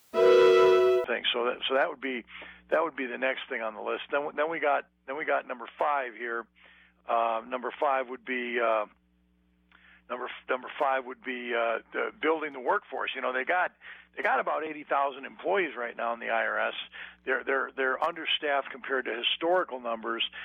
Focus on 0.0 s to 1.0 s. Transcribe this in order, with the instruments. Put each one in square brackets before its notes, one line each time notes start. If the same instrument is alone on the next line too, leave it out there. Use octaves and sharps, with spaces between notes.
[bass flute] F#4 [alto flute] A#4 [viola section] B4 E5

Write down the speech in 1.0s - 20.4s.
thing. So that, so that would be, that would be the next thing on the list. Then, then we got, then we got number five here. Uh, number five would be, uh, Number number five would be uh, the building the workforce. You know, they got they got about eighty thousand employees right now in the IRS. They're they're they're understaffed compared to historical numbers.